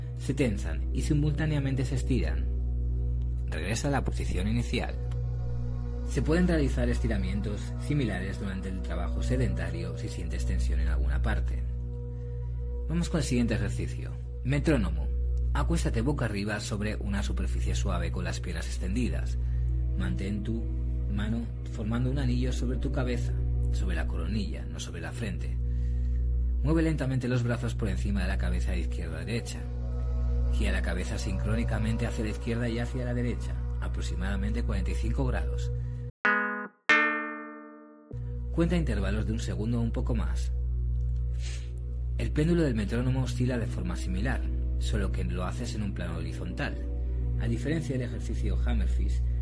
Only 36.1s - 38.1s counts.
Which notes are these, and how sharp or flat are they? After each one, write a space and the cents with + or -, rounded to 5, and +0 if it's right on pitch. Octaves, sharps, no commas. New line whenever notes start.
G#3 +0 B3 -5
A3 +45 D4 +40 A4 +0